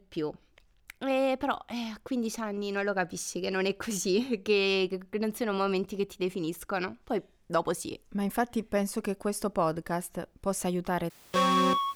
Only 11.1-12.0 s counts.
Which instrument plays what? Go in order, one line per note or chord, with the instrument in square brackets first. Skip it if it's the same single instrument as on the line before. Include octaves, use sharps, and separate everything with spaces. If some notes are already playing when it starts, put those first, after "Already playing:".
[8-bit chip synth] F#3 C4 [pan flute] C#6